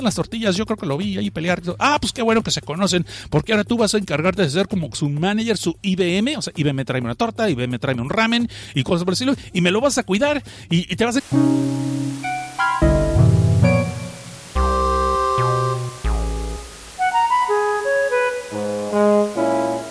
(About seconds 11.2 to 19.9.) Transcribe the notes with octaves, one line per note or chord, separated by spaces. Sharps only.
C3 C#4 D#4
F#5 D7
G5 B5 C6 F6 G#6
G1 C2 D3 E4 D#5
F#2 A2 C3 E3
A#2 F3 B3 C#5 D7
C2 G4 C5
B2
A1 G#4
F#5
A#5
B5
G#4
C#5
B4
G#2
G#3
A#2 C#4 E4